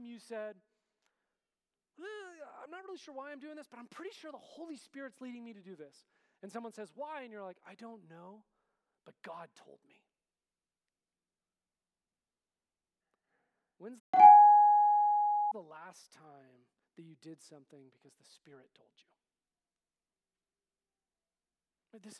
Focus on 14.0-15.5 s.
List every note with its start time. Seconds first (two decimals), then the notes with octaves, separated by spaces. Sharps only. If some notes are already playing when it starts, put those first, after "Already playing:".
14.13 F#5
14.20 G#5